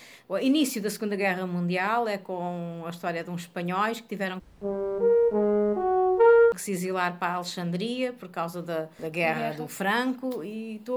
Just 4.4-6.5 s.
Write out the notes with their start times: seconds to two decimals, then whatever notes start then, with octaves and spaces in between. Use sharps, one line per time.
4.62 G3
5.00 A#4
5.31 G#3
5.76 F#4
6.18 A#4